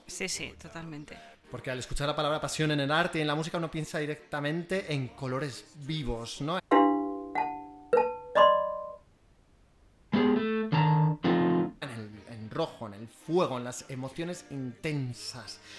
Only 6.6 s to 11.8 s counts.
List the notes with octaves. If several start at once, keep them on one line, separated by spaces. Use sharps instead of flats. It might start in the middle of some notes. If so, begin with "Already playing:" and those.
D4 E4 G4 B4 F5 C6
F#5 A5
B4 A5
D5 D#5 B5 C6 D6
G#3 B3 G4 G#4
A3
D3 D#3 D4 A5 A#5
D3 F3 A3 C4 D#4 F4